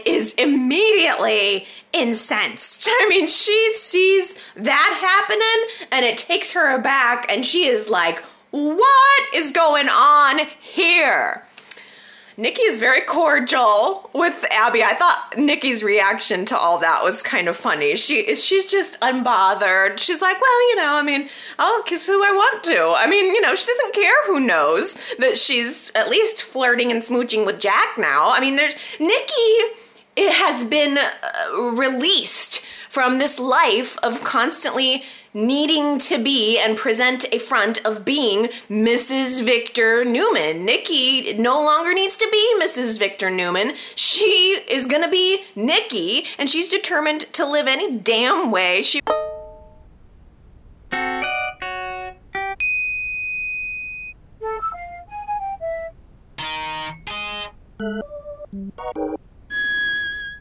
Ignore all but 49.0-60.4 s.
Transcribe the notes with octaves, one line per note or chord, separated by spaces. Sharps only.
A4 D#5
C4 F#4 A4
D5 D#5 F#5
F#4 C#5
G4
D#7
A4
E6
F5
G#5
G#5
G5
E5
D#3 D#4
G#4 D#5
G#3 A4 E5 F#6
D5
G3
B4 D#5 F#5 A#5 C#6
D#4 G#4 A#4 B4 C#5 G5
G#6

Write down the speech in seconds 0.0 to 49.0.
is immediately incensed. I mean, she sees that happening and it takes her aback, and she is like, What is going on here? Nikki is very cordial with Abby. I thought Nikki's reaction to all that was kind of funny. She she's just unbothered. She's like, well, you know, I mean, I'll kiss who I want to. I mean, you know, she doesn't care who knows that she's at least flirting and smooching with Jack now. I mean, there's Nikki it has been uh, released from this life of constantly needing to be and present a front of being Mrs. Victor Newman. Nikki no longer needs to be Mrs. Victor Newman. She is going to be Nikki, and she's determined to live any damn way she